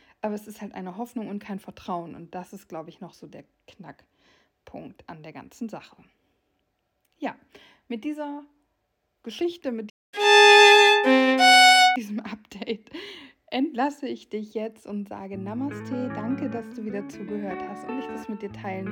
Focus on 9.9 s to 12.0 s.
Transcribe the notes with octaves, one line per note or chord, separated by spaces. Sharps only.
G#4 A5
C4
F#5